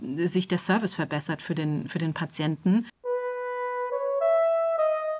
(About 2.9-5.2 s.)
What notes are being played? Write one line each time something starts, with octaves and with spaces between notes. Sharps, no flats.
B4
C#5
E5
D#5